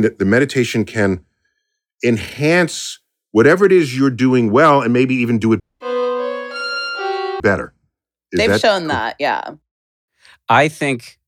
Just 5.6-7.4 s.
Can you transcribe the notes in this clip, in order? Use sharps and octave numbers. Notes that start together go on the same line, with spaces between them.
B3 C5
C#5
F6
F#4 G4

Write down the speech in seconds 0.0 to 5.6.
that the meditation can enhance whatever it is you're doing well and maybe even do it